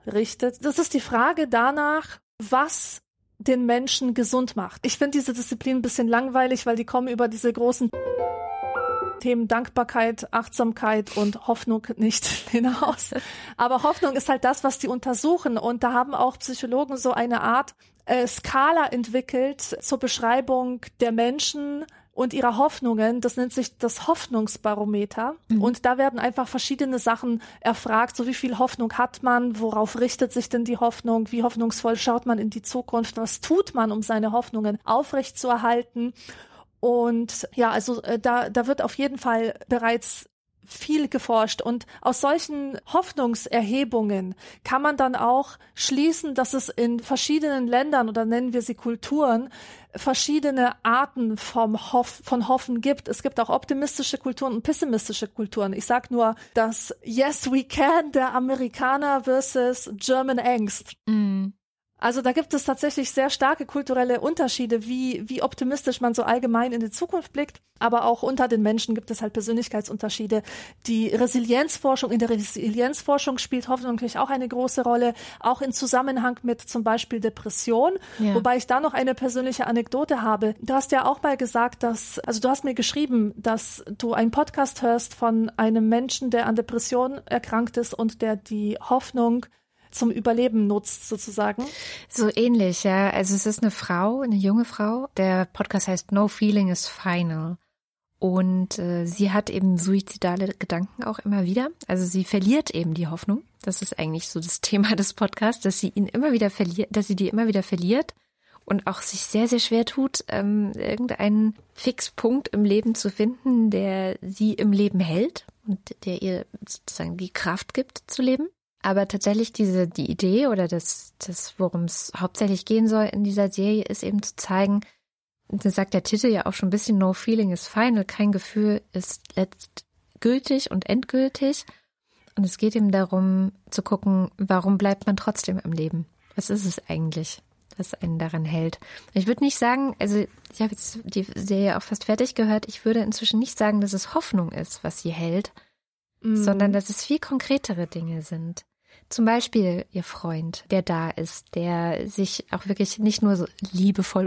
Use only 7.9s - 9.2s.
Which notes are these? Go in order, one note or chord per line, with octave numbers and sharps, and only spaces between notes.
C5
B4
A4 F5
G5
C5
B4 E6 F6
A4
G4 E6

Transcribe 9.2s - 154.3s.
Themen Dankbarkeit, Achtsamkeit und Hoffnung nicht hinaus. Aber Hoffnung ist halt das, was die untersuchen. Und da haben auch Psychologen so eine Art äh, Skala entwickelt zur Beschreibung der Menschen, und ihrer Hoffnungen. Das nennt sich das Hoffnungsbarometer. Mhm. Und da werden einfach verschiedene Sachen erfragt. So wie viel Hoffnung hat man? Worauf richtet sich denn die Hoffnung? Wie hoffnungsvoll schaut man in die Zukunft? Was tut man, um seine Hoffnungen aufrechtzuerhalten? Und ja, also äh, da, da wird auf jeden Fall bereits viel geforscht und aus solchen Hoffnungserhebungen kann man dann auch schließen, dass es in verschiedenen Ländern oder nennen wir sie Kulturen verschiedene Arten vom Hoff, von Hoffen gibt. Es gibt auch optimistische Kulturen und pessimistische Kulturen. Ich sag nur das Yes We Can der Amerikaner versus German Angst. Mm. Also da gibt es tatsächlich sehr starke kulturelle Unterschiede, wie, wie optimistisch man so allgemein in die Zukunft blickt. Aber auch unter den Menschen gibt es halt Persönlichkeitsunterschiede. Die Resilienzforschung, in der Resilienzforschung spielt hoffentlich auch eine große Rolle, auch in Zusammenhang mit zum Beispiel Depression. Ja. Wobei ich da noch eine persönliche Anekdote habe. Du hast ja auch mal gesagt, dass, also du hast mir geschrieben, dass du einen Podcast hörst von einem Menschen, der an Depression erkrankt ist und der die Hoffnung zum Überleben nutzt, sozusagen. So ähnlich, ja. Also es ist eine Frau, eine junge Frau. Der Podcast heißt No Feeling is Final. Und äh, sie hat eben suizidale Gedanken auch immer wieder. Also sie verliert eben die Hoffnung. Das ist eigentlich so das Thema des Podcasts, dass sie ihn immer wieder verliert, dass sie die immer wieder verliert und auch sich sehr, sehr schwer tut, ähm, irgendeinen Fixpunkt im Leben zu finden, der sie im Leben hält und der ihr sozusagen die Kraft gibt zu leben. Aber tatsächlich diese, die Idee oder das, das worum es hauptsächlich gehen soll in dieser Serie, ist eben zu zeigen, das sagt der Titel ja auch schon ein bisschen, no feeling is final, kein Gefühl ist letztgültig und endgültig. Und es geht eben darum zu gucken, warum bleibt man trotzdem am Leben? Was ist es eigentlich, was einen daran hält? Ich würde nicht sagen, also ich habe jetzt die Serie auch fast fertig gehört, ich würde inzwischen nicht sagen, dass es Hoffnung ist, was sie hält, mm. sondern dass es viel konkretere Dinge sind. Zum Beispiel ihr Freund, der da ist, der sich auch wirklich nicht nur so liebevoll